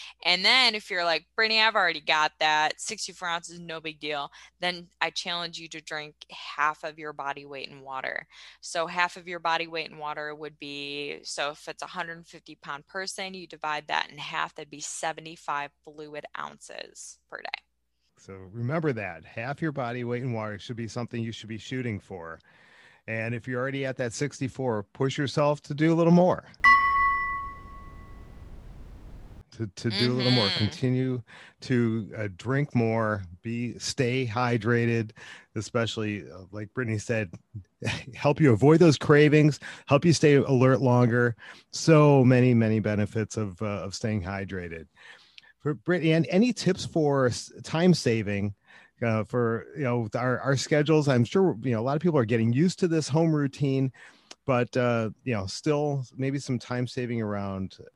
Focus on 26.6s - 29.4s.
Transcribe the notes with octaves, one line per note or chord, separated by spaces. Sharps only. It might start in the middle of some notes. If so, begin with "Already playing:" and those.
C#6 B6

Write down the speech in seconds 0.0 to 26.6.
And then if you're like, Brittany, I've already got that, 64 ounces, no big deal, then I challenge you to drink half of your body weight in water. So half of your body weight in water would be, so if it's a 150 pound person, you divide that in half, that'd be 75 fluid ounces per day. So remember that half your body weight in water should be something you should be shooting for. And if you're already at that 64, push yourself to do a little more,